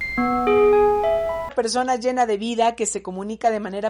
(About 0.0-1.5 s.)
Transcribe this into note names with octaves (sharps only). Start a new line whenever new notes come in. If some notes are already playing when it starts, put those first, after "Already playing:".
C7
B3
G#4
G#5
E5
B5